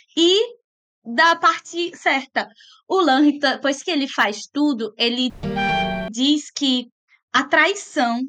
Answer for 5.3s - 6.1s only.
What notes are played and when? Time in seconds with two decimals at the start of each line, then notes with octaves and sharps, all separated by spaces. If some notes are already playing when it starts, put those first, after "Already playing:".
5.43 G3 A#3
5.56 G5
5.68 F#3 A3